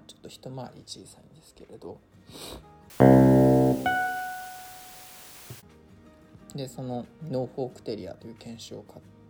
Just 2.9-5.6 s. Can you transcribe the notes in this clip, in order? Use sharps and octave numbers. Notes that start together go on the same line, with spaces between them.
C2
F#5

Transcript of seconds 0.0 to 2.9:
ちょっと一回り小さいんですけれど。